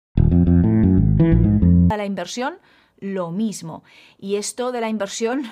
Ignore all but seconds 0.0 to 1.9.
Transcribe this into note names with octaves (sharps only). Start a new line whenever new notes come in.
D#1
F2
F2
A2
F#2
G#1
E3
A#1
G#2
F2